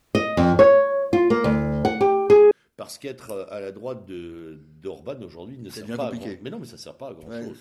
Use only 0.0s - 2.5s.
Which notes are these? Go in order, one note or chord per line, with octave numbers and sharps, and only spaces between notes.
D#5
F2
C#5
F4
A#3
D2
F#5
G4
G#4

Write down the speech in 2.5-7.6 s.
parce qu'être à la droite d'Orban aujourd'hui ne sert pas à grand... Mais non, mais ça sert pas à grand chose.